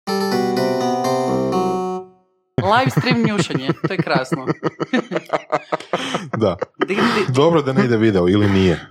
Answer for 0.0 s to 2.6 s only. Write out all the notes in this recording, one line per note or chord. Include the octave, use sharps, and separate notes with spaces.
G3 A4
A4
B2 B4
C3 B4
B3
C3 C5
C2
F#3